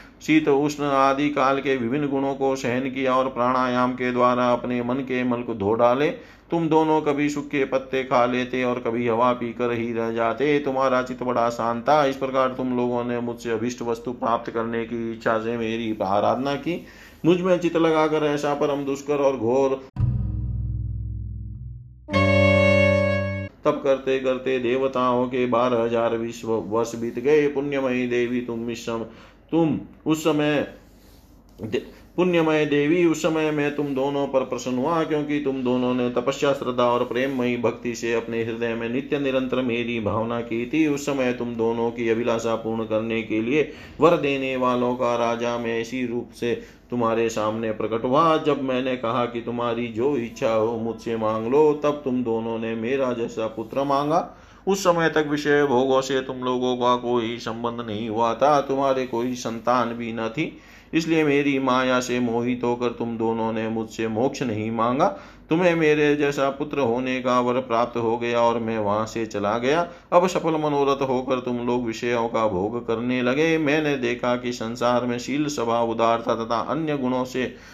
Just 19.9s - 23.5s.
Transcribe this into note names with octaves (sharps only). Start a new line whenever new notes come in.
B1 G#2
G2 D4 C#5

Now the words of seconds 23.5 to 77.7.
तप करते करते देवताओं के बारह हज़ार विश्व वर्ष बीत गए। पुण्यमयी देवी, तुम इस तुम उस समय पुण्यमय देवी, उस समय में तुम दोनों पर प्रसन्न हुआ, क्योंकि तुम दोनों ने तपस्या, श्रद्धा और प्रेममयी भक्ति से अपने हृदय में नित्य निरंतर मेरी भावना की थी। उस समय तुम दोनों की अभिलाषा पूर्ण करने के लिए वर देने वालों का राजा में इसी रूप से तुम्हारे सामने प्रकट हुआ। जब मैंने कहा कि तुम्हारी जो इच्छा हो मुझसे मांग लो, तब तुम दोनों ने मेरा जैसा पुत्र मांगा। उस समय तक विषय भोगों से तुम लोगों का कोई संबंध नहीं हुआ था। तुम्हारे कोई संतान भी न थी। इसलिए मेरी माया से मोहित होकर तुम दोनों ने मुझसे मोक्ष नहीं मांगा। तुम्हें मेरे जैसा पुत्र होने का वर प्राप्त हो गया और मैं वहाँ से चला गया। अब सफल मनोरथ होकर तुम लोग विषयों का भोग करने लगे। मैंने देखा कि संसार में शील स्वभाव उदारता तथा अन्य गुणों से